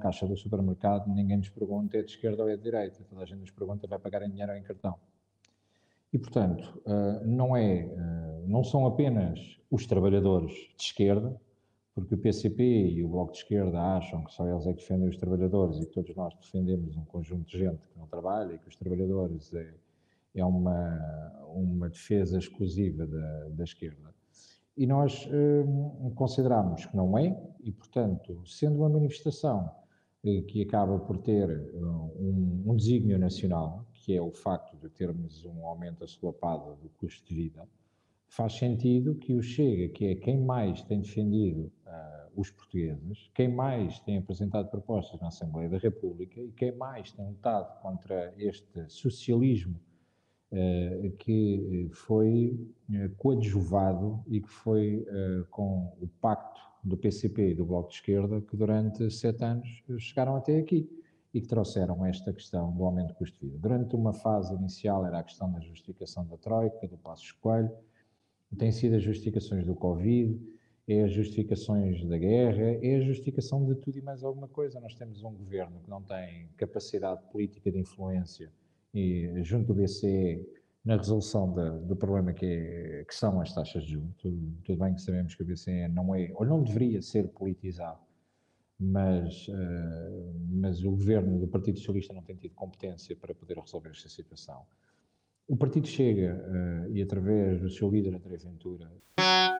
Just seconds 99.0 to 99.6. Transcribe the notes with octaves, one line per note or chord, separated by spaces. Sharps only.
F#3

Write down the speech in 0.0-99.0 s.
caixa do supermercado, ninguém nos pergunta é de esquerda ou é de direita, toda a gente nos pergunta vai pagar em dinheiro ou em cartão. E, portanto, uh, não, é, uh, não são apenas os trabalhadores de esquerda, porque o PCP e o Bloco de Esquerda acham que só eles é que defendem os trabalhadores e que todos nós defendemos um conjunto de gente que não trabalha e que os trabalhadores é, é uma, uma defesa exclusiva da, da esquerda. E nós uh, consideramos que não é, e, portanto, sendo uma manifestação que acaba por ter um, um desígnio nacional, que é o facto de termos um aumento assolapado do custo de vida, faz sentido que o Chega, que é quem mais tem defendido uh, os portugueses, quem mais tem apresentado propostas na Assembleia da República e quem mais tem lutado contra este socialismo uh, que foi uh, coadjuvado e que foi com o pacto do PCP e do Bloco de Esquerda que durante sete anos chegaram até aqui e que trouxeram esta questão do aumento do custo de vida. Durante uma fase inicial era a questão da justificação da Troika, do Passo Escolho, tem sido as justificações do Covid, é as justificações da guerra, é a justificação de tudo e mais alguma coisa. Nós temos um governo que não tem capacidade política de influência e junto do BCE na resolução do problema que, é, que, são as taxas de juros. Tudo, tudo, bem que sabemos que o BCE não é, ou não deveria ser politizado, mas, uh, mas o governo do Partido Socialista não tem tido competência para poder resolver esta situação. O Partido Chega, uh, e através do seu líder, André Ventura,